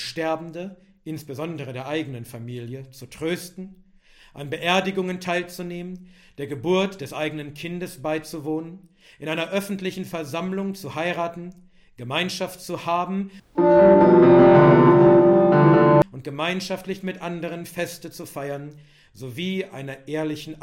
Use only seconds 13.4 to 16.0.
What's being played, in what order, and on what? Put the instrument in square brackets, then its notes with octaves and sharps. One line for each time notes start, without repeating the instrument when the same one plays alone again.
[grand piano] F3 [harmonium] D4
[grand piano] G3
[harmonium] B2
[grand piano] F3
[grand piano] C3 [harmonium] G3
[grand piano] C3
[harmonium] E2 [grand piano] D3
[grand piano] D3
[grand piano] F3 [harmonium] G3
[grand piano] F3 [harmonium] G3
[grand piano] D3 [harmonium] D4
[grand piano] E3
D3
[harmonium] G3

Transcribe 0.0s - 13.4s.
Sterbende, insbesondere der eigenen Familie, zu trösten, an Beerdigungen teilzunehmen, der Geburt des eigenen Kindes beizuwohnen, in einer öffentlichen Versammlung zu heiraten, Gemeinschaft zu haben